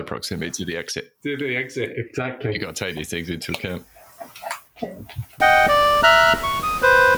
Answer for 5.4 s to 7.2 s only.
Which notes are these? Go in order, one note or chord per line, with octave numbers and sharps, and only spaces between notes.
D#5 F#5 G5
D5
E5 A#5 F6 F#6
C#6
D#6
B4 C5